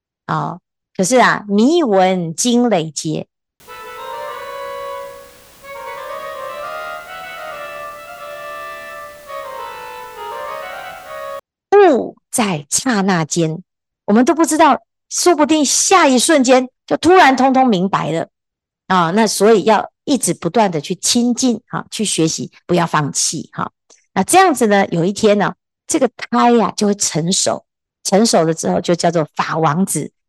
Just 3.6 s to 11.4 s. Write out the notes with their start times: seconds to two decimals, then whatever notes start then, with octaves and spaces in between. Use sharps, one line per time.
3.68 A4 B4
3.84 A4 B4
3.98 A#4 C5
4.13 C5 D5
4.28 B4 C#5
5.64 C#5
5.75 A#4 C5
5.86 B4 C#5
5.97 C5 D5
6.08 C#5 D#5
6.19 C#5 D#5
6.34 C5 D5
6.48 D5 E5
6.63 D#5 F5
7.08 E5 F#5
7.23 E5 F#5
7.37 D#5 F5
7.51 D5 E5
7.97 E5
8.07 F5
8.18 D5 E5
9.28 C#5 D#5
9.44 A#4 C5
9.58 A4 B4
10.17 G#4 A#4
10.31 C5 D5
10.46 C#5 D#5
10.62 E5 F#5
10.72 F5 G5
10.83 E5 F#5
11.05 C#5 D#5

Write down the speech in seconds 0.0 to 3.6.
啊、哦？可是啊，迷闻经累劫，